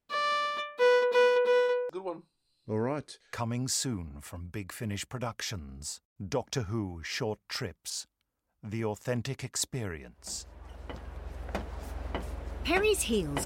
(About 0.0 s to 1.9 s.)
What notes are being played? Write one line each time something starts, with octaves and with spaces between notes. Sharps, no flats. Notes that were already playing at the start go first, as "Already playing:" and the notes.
D5
B4
B4
B4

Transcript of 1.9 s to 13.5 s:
good one. All right. Coming soon from Big Finish Productions Doctor Who Short Trips The Authentic Experience. Peri's heels